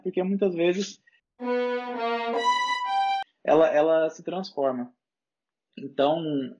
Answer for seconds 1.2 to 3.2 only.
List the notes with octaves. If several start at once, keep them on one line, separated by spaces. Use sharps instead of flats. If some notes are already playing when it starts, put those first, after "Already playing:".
B3
A#3
B5
G5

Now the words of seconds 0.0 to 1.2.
Porque muitas vezes